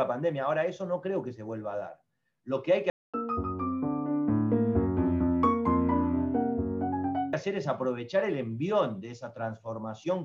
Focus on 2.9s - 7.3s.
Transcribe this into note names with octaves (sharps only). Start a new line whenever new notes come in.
A#3 E6
D#6
F#2
D#6
C4 D6
D3
D4
A2
A#3
F#2
F2
F2
A#3 C#6
F2 C6
D4 B5
C3
A#3 F#5
F#2
C#3 F#5
G#5
C#3 G5
F#5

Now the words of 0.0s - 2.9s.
la pandemia. Ahora eso no creo que se vuelva a dar. Lo que hay que